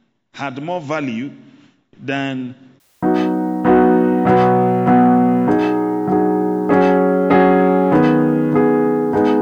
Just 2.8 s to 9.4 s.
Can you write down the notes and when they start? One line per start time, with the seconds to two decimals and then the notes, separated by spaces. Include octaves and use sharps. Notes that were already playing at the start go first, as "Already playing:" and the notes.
3.02 F#3 B3 D#4 F#4
3.64 F#3 B3 D#4 F#4
4.25 B2 F#3 B3
4.86 B2 F#3 B3
5.47 F#3 D#4 G#4
6.07 F#3 D#4 G#4
6.69 F#3 C#4 G#4
7.30 F#3 C#4 G#4
7.91 D#3 B3 G#4
8.51 D#3 B3 G#4
9.13 G#3 B3 D#4 G#4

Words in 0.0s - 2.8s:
had more value than